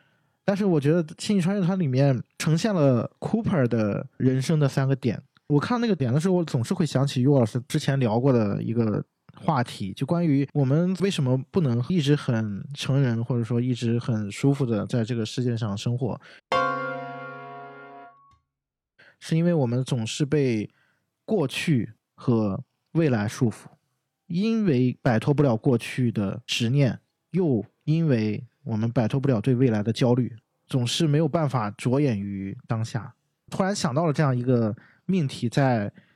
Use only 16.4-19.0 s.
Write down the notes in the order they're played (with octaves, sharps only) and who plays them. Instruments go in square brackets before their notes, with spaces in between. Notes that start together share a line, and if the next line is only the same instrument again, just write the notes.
[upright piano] C#3 B3 C4 [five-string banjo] C5 [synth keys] F5 [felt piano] C#6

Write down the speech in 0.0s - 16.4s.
但是我觉得《星际穿越》它里面呈现了 Cooper 的人生的三个点。我看那个点的时候，我总是会想起于老师之前聊过的一个话题，就关于我们为什么不能一直很成人，或者说一直很舒服的在这个世界上生活，